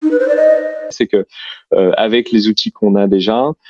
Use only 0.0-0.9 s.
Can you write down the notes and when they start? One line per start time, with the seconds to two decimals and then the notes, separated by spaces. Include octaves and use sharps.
0.03 D#4
0.11 B4
0.20 C5
0.28 D5
0.37 D#5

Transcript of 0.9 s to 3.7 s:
c'est que avec les outils qu'on a déjà,